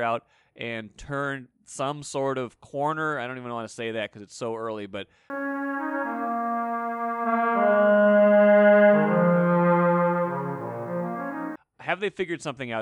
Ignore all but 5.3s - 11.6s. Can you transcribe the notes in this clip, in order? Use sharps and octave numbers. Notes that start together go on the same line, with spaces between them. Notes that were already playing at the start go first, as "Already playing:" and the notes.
Already playing: C#4
D#4
C#4
A#3
A#3
G#3
D#3
F3
C#3
A#2
F3
A#3
C#4
D#4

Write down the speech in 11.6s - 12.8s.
have they figured something out?